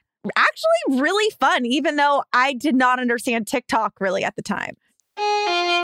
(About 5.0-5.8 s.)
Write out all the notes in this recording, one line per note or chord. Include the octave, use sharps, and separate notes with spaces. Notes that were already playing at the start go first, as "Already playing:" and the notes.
G#4
F4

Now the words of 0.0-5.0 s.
actually really fun, even though I did not understand TikTok really at the time.